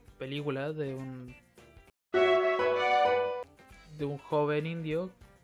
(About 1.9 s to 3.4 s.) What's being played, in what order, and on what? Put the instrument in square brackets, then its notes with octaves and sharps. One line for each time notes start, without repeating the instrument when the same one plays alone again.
[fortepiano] F#4 [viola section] C#5 E5
[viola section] C#5 E5
[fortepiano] B4
[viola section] D5 F#5
[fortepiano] B4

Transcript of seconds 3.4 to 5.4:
de un joven indio